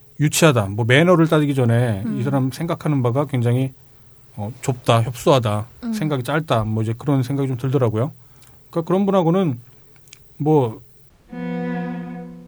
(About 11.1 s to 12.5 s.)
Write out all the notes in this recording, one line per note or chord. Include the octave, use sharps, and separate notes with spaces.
F3 B3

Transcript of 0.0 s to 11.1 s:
유치하다. 뭐 매너를 따지기 전에 이 사람 생각하는 바가 굉장히 어, 좁다, 협소하다, 생각이 짧다, 뭐 이제 그런 생각이 좀 들더라고요. 그러니까 그런 분하고는 뭐